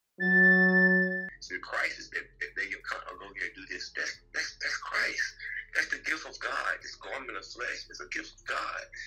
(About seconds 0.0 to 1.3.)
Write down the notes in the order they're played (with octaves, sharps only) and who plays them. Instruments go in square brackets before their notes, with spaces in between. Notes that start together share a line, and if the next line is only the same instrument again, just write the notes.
[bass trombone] F#3 [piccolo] A6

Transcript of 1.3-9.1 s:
See, Christ is that, they oh, go here, do this. That's that's that's Christ. That's the gift of God. This garment of flesh is a gift of God.